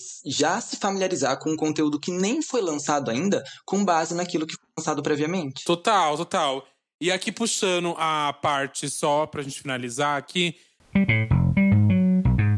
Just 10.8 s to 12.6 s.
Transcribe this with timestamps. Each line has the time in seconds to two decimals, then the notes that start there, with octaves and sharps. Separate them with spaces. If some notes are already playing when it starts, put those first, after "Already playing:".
10.95 G3
11.08 A2
11.30 F1
11.57 G3
11.71 G#2
11.90 F#3
12.25 B1
12.38 G#2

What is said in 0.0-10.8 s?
já se familiarizar com um conteúdo que nem foi lançado ainda, com base naquilo que foi lançado previamente. Total, total. E aqui puxando a parte só pra gente finalizar aqui,